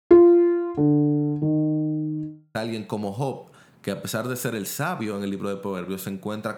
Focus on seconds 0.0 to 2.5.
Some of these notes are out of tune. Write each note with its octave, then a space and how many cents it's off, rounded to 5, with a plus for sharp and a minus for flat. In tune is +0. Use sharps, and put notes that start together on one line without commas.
F4 -15
D3 +10
D#3 -20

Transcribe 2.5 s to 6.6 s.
a alguien como Job, que a pesar de ser el sabio en el libro de Proverbios, se encuentra